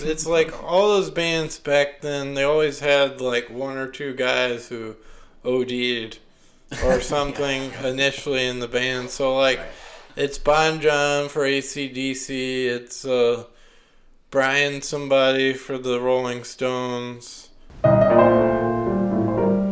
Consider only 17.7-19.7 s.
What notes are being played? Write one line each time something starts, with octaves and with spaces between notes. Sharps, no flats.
C2 D#5
D#5
A#2 D5
C5
A3
A#2
G3
A2
C5
G3 A#4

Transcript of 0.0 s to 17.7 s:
It's like all those bands back then. They always had like one or two guys who OD'd or something initially in the band. So like. Right. It's Bon John for ACDC. It's uh, Brian somebody for the Rolling Stones.